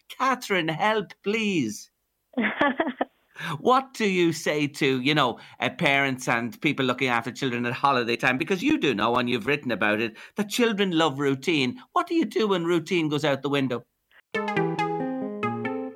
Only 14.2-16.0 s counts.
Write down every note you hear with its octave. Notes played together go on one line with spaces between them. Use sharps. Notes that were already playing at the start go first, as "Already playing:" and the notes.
G#3 A4
G#4
E3 G4
E3 G#4
C4
G#3
A#2 G#4
C4 A4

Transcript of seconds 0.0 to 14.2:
Catherine, help, please. what do you say to, you know, uh, parents and people looking after children at holiday time? Because you do know, and you've written about it, that children love routine. What do you do when routine goes out the window?